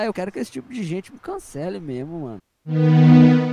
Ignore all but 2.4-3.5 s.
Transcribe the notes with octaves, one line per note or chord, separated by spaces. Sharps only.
D#3 B3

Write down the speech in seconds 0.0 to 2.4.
Eu quero que esse tipo de gente me cancele mesmo, mano.